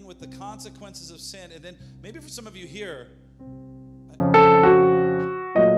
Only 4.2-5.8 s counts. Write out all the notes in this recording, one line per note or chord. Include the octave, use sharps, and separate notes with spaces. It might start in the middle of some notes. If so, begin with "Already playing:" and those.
Already playing: F2 C#3 F3
A4
F#4
A#2 F#3 A3 D#5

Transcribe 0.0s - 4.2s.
with the consequences of sin. And then maybe for some of you here, uh,